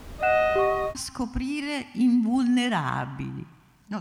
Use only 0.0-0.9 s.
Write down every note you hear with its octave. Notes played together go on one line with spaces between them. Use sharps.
D#5 F#5 F#6 E7
G4 F#5 C#6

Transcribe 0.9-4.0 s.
scoprire invulnerabili no